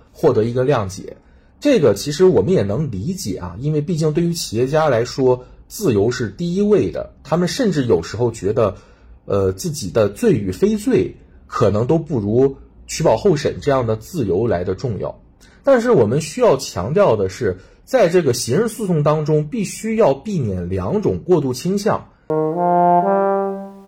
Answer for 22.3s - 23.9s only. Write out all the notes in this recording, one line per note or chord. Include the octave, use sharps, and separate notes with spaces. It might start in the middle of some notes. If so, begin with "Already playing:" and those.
Already playing: D#3
F3
G3